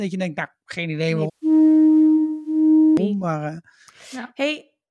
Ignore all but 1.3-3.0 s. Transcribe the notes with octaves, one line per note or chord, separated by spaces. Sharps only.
D#4
D#4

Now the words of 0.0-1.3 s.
Dat je denkt, nou, geen idee Maybe.